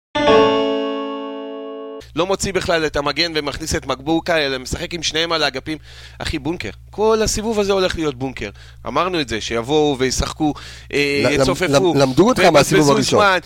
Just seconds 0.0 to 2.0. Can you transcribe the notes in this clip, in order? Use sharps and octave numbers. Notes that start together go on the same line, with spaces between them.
D4
A3 C#4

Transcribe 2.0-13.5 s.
לא מוציא בכלל את המגן ומכניס את מקבוקה, אלא משחק עם שניהם על האגפים. אחי, בונקר. כל הסיבוב הזה הולך להיות בונקר. אמרנו את זה, שיבואו וישחקו, אה, יצופפו. למ- למדו אותך מהסיבוב הראשון.